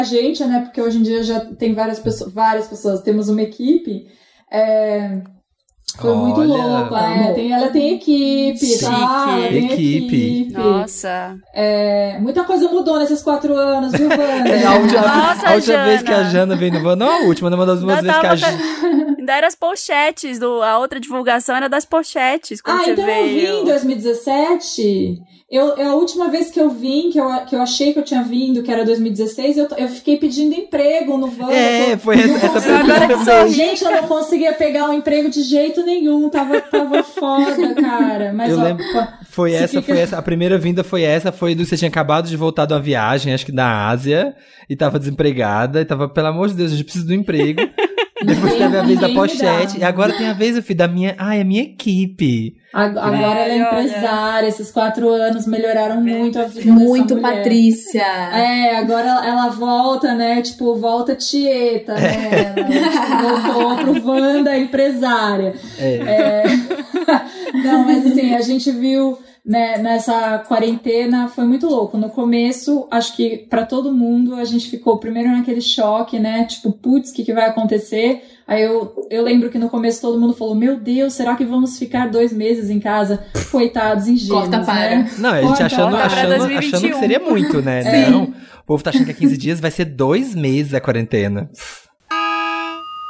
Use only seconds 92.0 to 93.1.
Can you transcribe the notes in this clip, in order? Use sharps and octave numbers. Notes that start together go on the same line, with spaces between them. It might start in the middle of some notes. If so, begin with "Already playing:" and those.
E4 G#5 D#6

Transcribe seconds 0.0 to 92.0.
gente né? Porque hoje em dia já tem várias pessoas, várias pessoas, temos uma equipe. é, foi muito Olha. louco, né? Tem, ela tem equipe, Chique. tá? Ela tem Equipe. Nossa. É, muita coisa mudou nesses quatro anos, viu, É, Wanda? a última, Nossa, a última vez que a Jana veio no não a última, né? Uma das últimas Ainda vezes que a Jana. Ainda era as pochetes, do, a outra divulgação era das pochetes, quando Ah, você então eu vim veio. em 2017. Eu, eu- a última vez que eu vim, que eu, que eu achei que eu tinha vindo, que era 2016, eu, eu fiquei pedindo emprego no Van. É, foi essa, essa Eu agora primeira que vez. sou Gente, eu não conseguia pegar um emprego de jeito nenhum. Tava, tava foda, cara. Mas Eu ó, lembro- Foi essa, fica- foi essa. A primeira vinda foi essa, foi do você tinha acabado de voltar de uma viagem, acho que da Ásia, e tava desempregada, e tava, pelo amor de Deus, a gente precisa do emprego. Depois teve a vez da pochete, e agora tem a vez, filho, da minha. Ai, a minha equipe. ag- agora ela é Olha, olha. empresária. Esses quatro anos melhoraram muito a vida Muito. Patrícia. É, agora ela, ela volta, né? Tipo, volta Tieta, né? Ela tipo, voltou pro Wanda empresária. É. É. Não, mas assim, a gente viu né, nessa quarentena, foi muito louco. No começo, acho que pra todo mundo, a gente ficou primeiro naquele choque, né? Tipo, putz, o que, que vai acontecer? Aí eu, eu lembro que no começo todo mundo falou: Meu Deus, será que vamos ficar dois meses em casa? Coitados, ingênuos, Corta para. né? Não, a gente Corta, achando, corta. achando, achando que 2021. seria muito, né? Não. O povo tá achando que é 15 dias vai ser dois meses a quarentena.